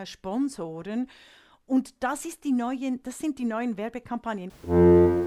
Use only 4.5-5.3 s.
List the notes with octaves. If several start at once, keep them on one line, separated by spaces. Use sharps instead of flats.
F2